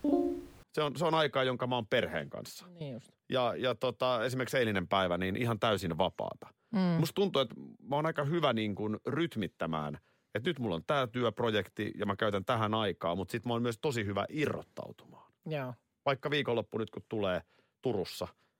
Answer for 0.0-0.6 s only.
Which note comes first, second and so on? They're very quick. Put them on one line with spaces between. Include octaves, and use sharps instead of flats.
D4 C#4 F4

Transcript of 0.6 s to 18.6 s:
Se on, se on aikaa, jonka mä oon perheen kanssa. Niin just. Ja, ja tota, esimerkiksi eilinen päivä, niin ihan täysin vapaata. Mm. Musta tuntuu, että mä oon aika hyvä niin kuin rytmittämään, että nyt mulla on tämä työprojekti ja mä käytän tähän aikaa, mutta sitten mä oon myös tosi hyvä irrottautumaan. Joo. Vaikka viikonloppu nyt kun tulee Turussa,